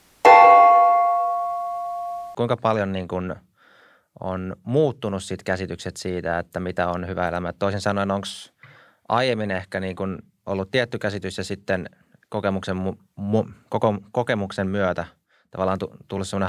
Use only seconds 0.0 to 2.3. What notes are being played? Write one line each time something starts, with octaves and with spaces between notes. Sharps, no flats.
G4 B4 F5 A5 C#6 C7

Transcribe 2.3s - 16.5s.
kuinka paljon niin kuin on muuttunut sit käsitykset siitä, että mitä on hyvä elämä. Toisin sanoen, onko aiemmin ehkä niin kuin ollut tietty käsitys ja sitten kokemuksen, mu, koko, kokemuksen myötä tavallaan tullut sellainen